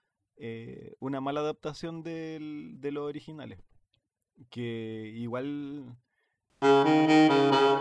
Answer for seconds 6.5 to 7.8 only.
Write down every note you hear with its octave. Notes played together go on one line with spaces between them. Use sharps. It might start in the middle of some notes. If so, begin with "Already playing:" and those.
C#3
D#3
D#3
C#3
C#3